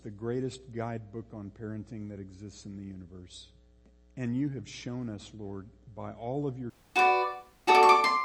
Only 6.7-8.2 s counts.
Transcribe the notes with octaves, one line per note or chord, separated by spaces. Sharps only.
F#4 B4 D5
F#4 A4 D5 D#6
D6
C#6
D6
C6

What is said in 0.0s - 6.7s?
the greatest guidebook on parenting that exists in the universe. And you have shown us, Lord, by all of your